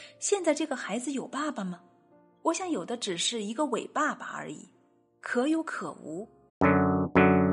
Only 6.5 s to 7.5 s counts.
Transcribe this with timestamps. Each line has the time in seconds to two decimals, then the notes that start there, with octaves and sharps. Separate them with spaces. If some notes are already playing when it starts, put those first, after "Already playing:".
6.61 F#2 D3 F#3
7.15 F#2 D3 F#3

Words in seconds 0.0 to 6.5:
现在这个孩子有爸爸吗？我想有的只是一个伪爸爸而已，可有可无。